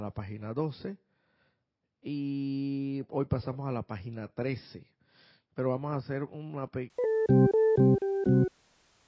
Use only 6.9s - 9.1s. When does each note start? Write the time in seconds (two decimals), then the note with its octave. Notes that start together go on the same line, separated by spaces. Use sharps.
6.98 B4
7.04 A4
7.29 C3 G3 C4 G4
7.53 A4
7.77 C3 G3 C4 G4
8.02 G4
8.26 C3 G3 C4 F#4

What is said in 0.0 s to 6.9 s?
la página 12. Y hoy pasamos a la página 13. Pero vamos a hacer una